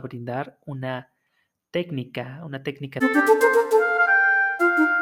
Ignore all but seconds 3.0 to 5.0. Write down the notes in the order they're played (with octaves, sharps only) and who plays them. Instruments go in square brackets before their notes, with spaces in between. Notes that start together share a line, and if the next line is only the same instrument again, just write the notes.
[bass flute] C4 [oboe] A4
[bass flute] D4 [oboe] G4
[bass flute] A4
[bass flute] A#4 [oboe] C5
[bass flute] A#4
A4
[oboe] F5
F5
G5
[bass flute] F4 [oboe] F5
[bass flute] D#4